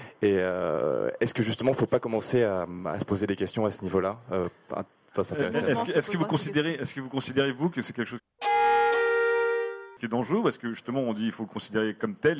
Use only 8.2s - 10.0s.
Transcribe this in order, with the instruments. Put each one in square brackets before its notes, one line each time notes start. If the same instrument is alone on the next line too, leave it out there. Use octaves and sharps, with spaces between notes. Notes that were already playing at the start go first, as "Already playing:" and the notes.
[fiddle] G#4 [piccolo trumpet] A#4
[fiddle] G4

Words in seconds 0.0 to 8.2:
Et euh, est-ce que justement, faut pas commencer à, à se poser des questions à ce niveau-là Euh, Enfin, c'est- Est-ce que, vous considérez, est-ce que vous considérez vous que c'est quelque chose